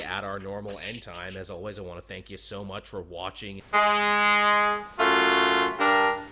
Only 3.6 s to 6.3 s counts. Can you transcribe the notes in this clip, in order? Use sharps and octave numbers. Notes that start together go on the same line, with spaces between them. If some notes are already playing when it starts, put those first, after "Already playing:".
G#3
F#2 A3 F4
G2 D4 A#4